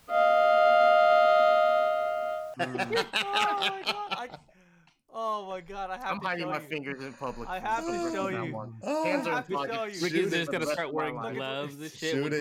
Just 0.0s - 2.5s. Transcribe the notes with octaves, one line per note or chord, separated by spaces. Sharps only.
D#5 F5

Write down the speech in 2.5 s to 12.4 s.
Mm. oh my god! I, oh my god! I have I'm to hiding show my you. fingers in public. I have to show you. on. Oh, Hands I are have to fucking- show you. Ricky's just gonna start wearing gloves and shit Shoot with it.